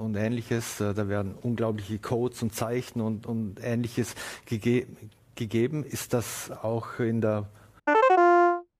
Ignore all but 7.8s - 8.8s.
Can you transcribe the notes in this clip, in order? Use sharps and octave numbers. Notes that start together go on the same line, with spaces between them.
D4
A4
C5
F#4
F4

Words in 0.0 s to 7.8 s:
und ähnliches, äh, da werden unglaubliche Codes und Zeichen und, und ähnliches gege gegeben. Ist das auch in der